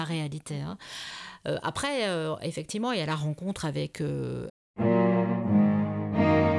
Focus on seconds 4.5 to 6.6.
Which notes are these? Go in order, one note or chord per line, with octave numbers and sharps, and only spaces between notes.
A#2 F#3 A#3
G#2 D#3 G#3
F#2 D#3 A#3 D#4